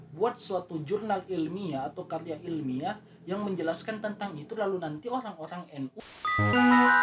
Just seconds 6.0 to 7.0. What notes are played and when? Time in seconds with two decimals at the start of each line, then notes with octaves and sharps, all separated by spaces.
6.25 D#6 B6
6.38 G#2
6.53 B3 G#5 F#6 F7
6.71 B5 E6 A#6
6.85 C6 F#6 G6